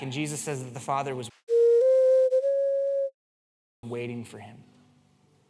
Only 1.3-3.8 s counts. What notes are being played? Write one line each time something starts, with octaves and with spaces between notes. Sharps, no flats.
A#4
C5
C5
C#5